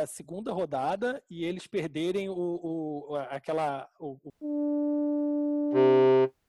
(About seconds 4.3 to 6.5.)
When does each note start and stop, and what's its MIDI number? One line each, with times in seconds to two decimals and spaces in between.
4.43 6.09 62
5.73 6.24 48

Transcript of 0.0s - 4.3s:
a segunda rodada e eles perderem o, o, aquela, o,